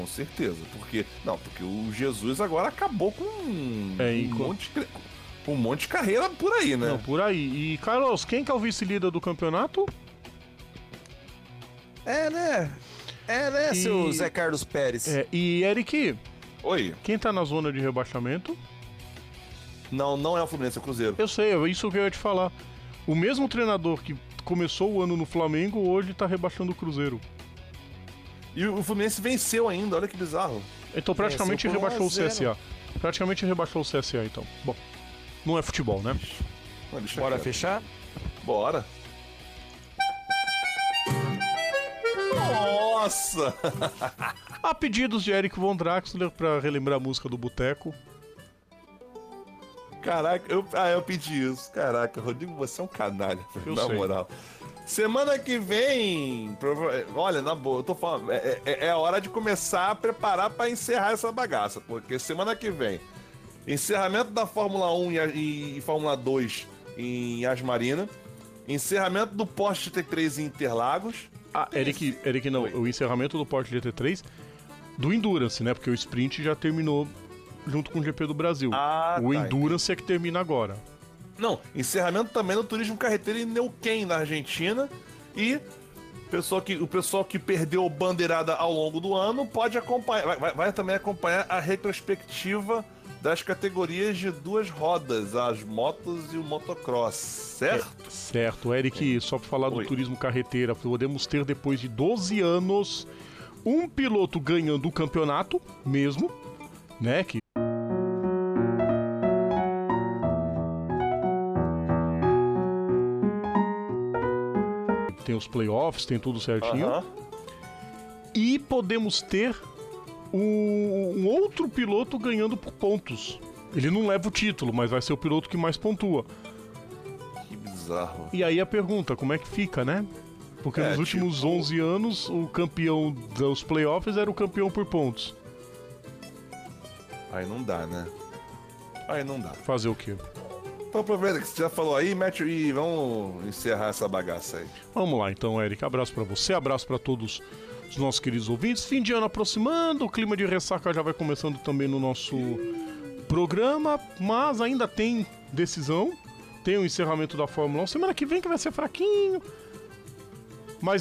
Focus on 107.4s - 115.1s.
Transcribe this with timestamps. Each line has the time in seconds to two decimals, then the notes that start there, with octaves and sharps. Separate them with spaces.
107.56 A#2 D#5
107.90 F#3
108.23 F#3
108.56 A#2
108.79 E5
108.89 A#2 D#5
109.22 F#3 E5
109.51 G#5
109.56 F#3 F#5
109.89 A#2 A#5
110.22 E2 E5
110.56 E2
110.89 B2 G#5
111.00 F#5
111.11 E5
111.22 F#3 F#5
111.55 E2
111.89 E2
112.22 B2 G#5
112.55 F#3
112.89 B2
113.22 G#3
113.44 G#5
113.55 G#3 A#5
113.89 B2
114.14 A#4
114.22 B2 B4
114.55 G#3 G#4
114.88 G#3 A#4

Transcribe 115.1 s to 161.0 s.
tem os playoffs, tem tudo certinho. Aham. E podemos ter um, um outro piloto ganhando por pontos. Ele não leva o título, mas vai ser o piloto que mais pontua. Que bizarro. E aí a pergunta, como é que fica, né? Porque É, nos últimos tipo- 11 anos, o campeão dos playoffs era o campeão por pontos. Aí não dá, né? Aí não dá. Fazer o quê? Então aproveita que você já falou aí, mete e vamos encerrar essa bagaça aí. Vamos lá então, Eric. Abraço pra você, abraço pra todos os nossos queridos ouvintes. Fim de ano aproximando, o clima de ressaca já vai começando também no nosso programa, mas ainda tem decisão. Tem o encerramento da Fórmula 1. Semana que vem que vai ser fraquinho. Mas